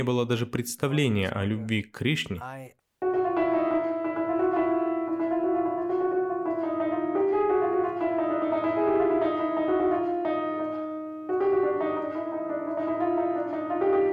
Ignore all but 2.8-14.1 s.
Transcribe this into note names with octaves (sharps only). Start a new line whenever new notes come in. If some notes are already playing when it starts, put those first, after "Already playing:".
F#4
F#4
F4
E4
D#4
E4
E4
E4
F4
F#4
F4
E4
E4
E4
F4
F#4
F4
E4
F4
F#4
F#4
F#4
F4
E4
D#4
D#4
F4
G4
G#4
F#4
F4
F#4
F4
E4
D#4
D4
D#4
D#4
E4
G#4
G4
F4
E4
D#4
E4
D#4
F#4
F#4
F4
D#4
D#4
F#4
G4
F#4
D4
D#4
D#4
E4
D#4
D4
E4
D#4
E4
F4
D#4
D4
D#4
F4
G4
G4